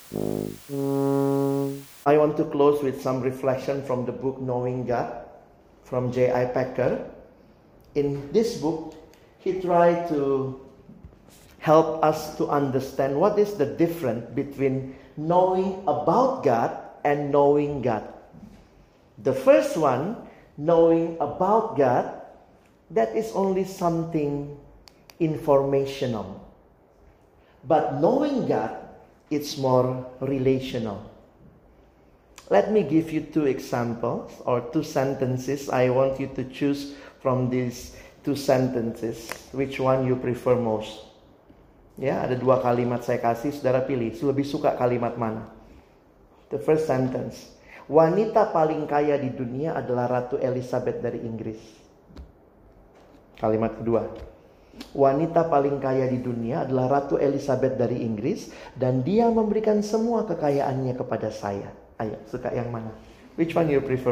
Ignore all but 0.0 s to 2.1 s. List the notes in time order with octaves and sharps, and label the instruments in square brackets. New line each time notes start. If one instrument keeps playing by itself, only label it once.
[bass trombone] G#1
C#3